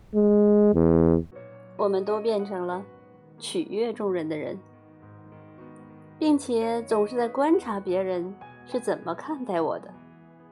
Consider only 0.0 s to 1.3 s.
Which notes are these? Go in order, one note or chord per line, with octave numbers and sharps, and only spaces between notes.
G#3
E2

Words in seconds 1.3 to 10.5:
我们都变成了取悦众人的人，并且总是在观察别人是怎么看待我的，